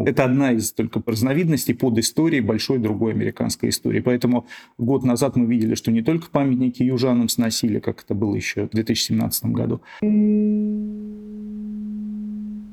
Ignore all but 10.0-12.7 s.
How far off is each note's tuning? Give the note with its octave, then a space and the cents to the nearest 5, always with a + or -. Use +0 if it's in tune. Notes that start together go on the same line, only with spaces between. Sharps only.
G#3 +25